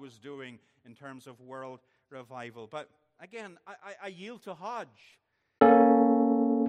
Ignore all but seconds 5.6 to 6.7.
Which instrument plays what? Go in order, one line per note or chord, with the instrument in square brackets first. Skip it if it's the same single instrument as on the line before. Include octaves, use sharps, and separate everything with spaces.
[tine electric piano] A#3 C#4 A4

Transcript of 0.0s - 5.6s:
was doing in terms of world revival? But again, I, I, I yield to Hodge.